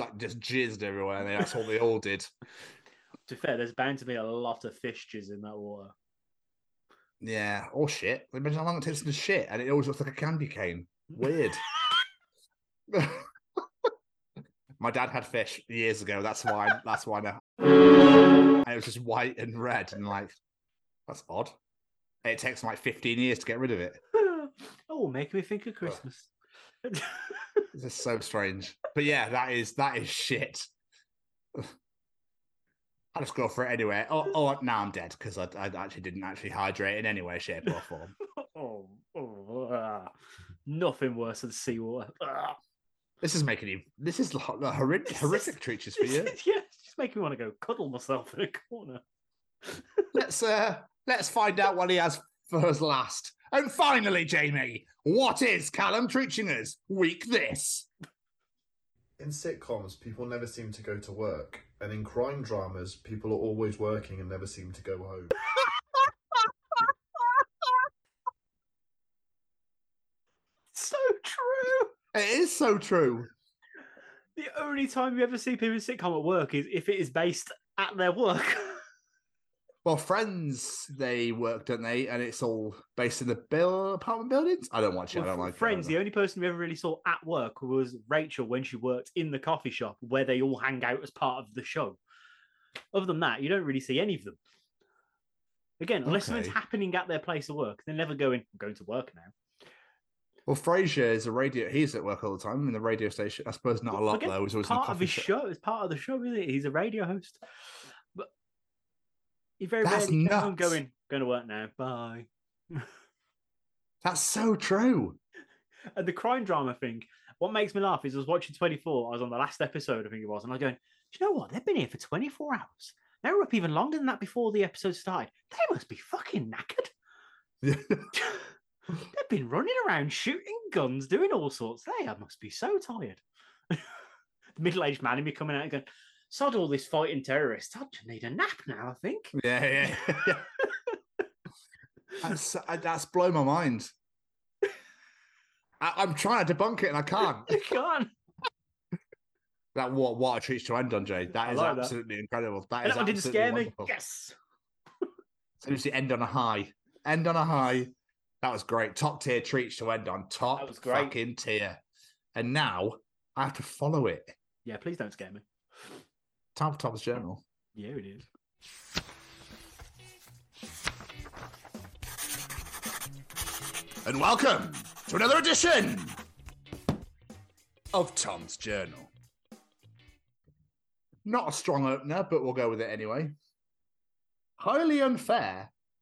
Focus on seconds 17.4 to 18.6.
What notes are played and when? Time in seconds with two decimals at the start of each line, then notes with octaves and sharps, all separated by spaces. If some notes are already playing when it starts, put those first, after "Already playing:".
17.63 D3 F#3 C#4
17.99 C#5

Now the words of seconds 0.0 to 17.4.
like just jizzed everywhere and that's all they all did. To be fair, there's bound to be a lot of fish jizz in that water. Yeah, or shit. Imagine how long it takes to shit and it always looks like a candy cane. Weird. My dad had fish years ago. That's why. That's why. I know.